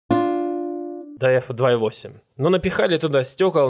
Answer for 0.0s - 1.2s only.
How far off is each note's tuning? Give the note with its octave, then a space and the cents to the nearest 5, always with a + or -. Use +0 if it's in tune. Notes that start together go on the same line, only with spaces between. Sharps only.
D4 +0 F4 +0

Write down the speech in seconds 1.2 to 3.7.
до f2.8. Но напихали туда стекол,